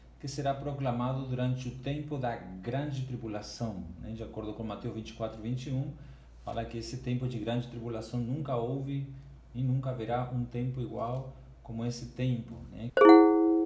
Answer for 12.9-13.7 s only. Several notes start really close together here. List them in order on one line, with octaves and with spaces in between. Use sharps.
C5 G#4 E4 F#5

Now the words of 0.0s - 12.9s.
que será proclamado durante o tempo da grande tribulação. Né? De acordo com Mateus 24, 21, fala que esse tempo de grande tribulação nunca houve e nunca haverá um tempo igual como esse tempo, né?